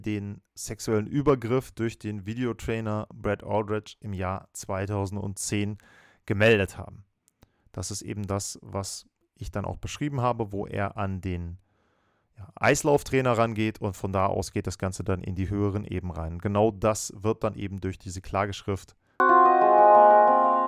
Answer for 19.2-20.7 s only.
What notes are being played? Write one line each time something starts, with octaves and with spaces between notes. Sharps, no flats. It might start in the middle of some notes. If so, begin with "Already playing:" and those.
Already playing: C4 F#4
F4
D#5
G#3
G#3
A#3
A#4
C4
F5